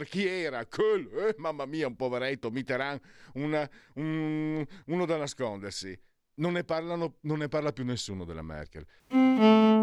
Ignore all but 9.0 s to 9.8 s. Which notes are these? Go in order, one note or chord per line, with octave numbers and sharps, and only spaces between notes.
C4
A3